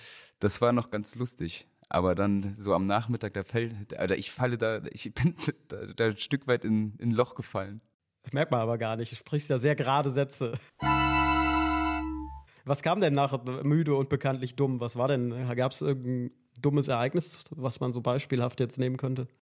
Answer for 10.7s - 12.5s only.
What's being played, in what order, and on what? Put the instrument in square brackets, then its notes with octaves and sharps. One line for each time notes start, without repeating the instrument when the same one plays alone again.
[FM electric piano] C#2 A5 [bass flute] D#4 [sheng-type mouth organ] F5 F#5 [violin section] B5 E6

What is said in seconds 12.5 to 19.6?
Was kam denn nach müde und bekanntlich dumm? Was war denn? Gab es irgendein dummes Ereignis, was man so beispielhaft jetzt nehmen könnte?